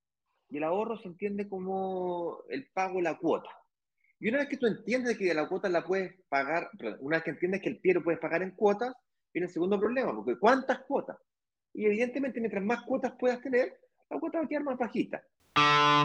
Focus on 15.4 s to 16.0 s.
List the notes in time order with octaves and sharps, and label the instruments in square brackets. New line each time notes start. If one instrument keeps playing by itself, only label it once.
[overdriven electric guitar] D3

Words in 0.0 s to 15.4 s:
Y el ahorro se entiende como el pago de la cuota. Y una vez que tú entiendes que la cuota la puedes pagar, una vez que entiendes que el pie lo puedes pagar en cuotas, viene el segundo problema, porque ¿cuántas cuotas? Y evidentemente, mientras más cuotas puedas tener, la cuota va a quedar más bajita.